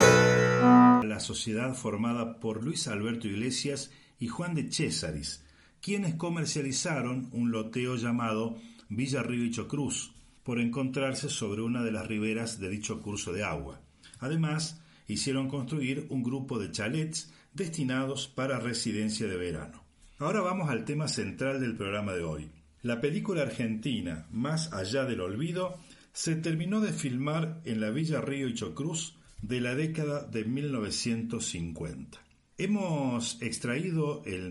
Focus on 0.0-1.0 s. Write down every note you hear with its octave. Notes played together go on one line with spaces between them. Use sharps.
B1 A4 B4
B3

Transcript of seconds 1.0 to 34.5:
la sociedad formada por Luis Alberto Iglesias y Juan de Césaris, quienes comercializaron un loteo llamado Villa Río Cruz, por encontrarse sobre una de las riberas de dicho curso de agua. Además, hicieron construir un grupo de chalets destinados para residencia de verano. Ahora vamos al tema central del programa de hoy. La película argentina Más allá del olvido se terminó de filmar en la Villa Río y Chocruz de la década de 1950. Hemos extraído el